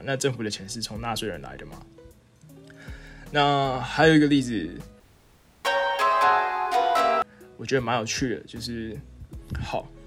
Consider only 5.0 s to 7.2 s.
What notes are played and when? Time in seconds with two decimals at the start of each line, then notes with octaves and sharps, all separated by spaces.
5.65 C#5 G5 A#5
5.99 G#4 C5 D5 E5
6.21 F#4 G#4 A5
6.72 F4 F#4 A4 B4
6.95 A#3 C4 G4 E5